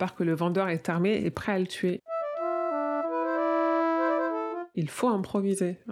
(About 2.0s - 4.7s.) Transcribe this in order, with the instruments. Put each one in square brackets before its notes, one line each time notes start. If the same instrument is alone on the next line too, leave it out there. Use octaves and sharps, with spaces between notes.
[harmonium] E5
D5
E5
[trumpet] F4
D4
E4
[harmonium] B4
C5
D5
C5
D5
C5
A4
F4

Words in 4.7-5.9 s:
Il faut improviser.